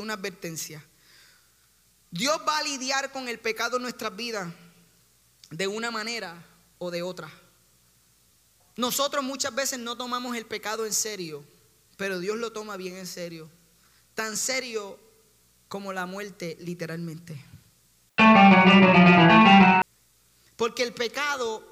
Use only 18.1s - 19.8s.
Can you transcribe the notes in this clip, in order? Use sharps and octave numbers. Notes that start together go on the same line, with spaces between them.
A3
G3
F#3
G3
F#3
F3
F3
E3
A3
G3
F#3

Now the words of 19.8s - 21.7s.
Porque el pecado